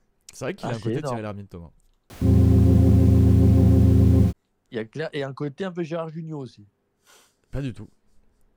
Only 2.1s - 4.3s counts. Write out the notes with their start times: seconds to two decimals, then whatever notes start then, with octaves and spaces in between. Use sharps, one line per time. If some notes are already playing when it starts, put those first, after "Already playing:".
2.21 E2 A2 F3 G3 C4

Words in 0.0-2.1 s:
C'est vrai qu'il Ah, a un c'est côté énorme. tiré l'ermite, Thomas.